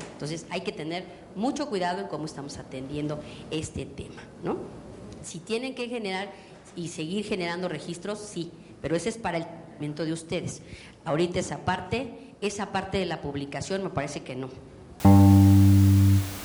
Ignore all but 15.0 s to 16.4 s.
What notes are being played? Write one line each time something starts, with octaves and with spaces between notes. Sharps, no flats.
G2